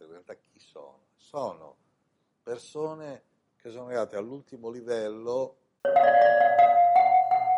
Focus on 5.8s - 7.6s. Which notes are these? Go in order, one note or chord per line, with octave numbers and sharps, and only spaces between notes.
C#5
F5
D5
D5
F5
F5
F#5
F#5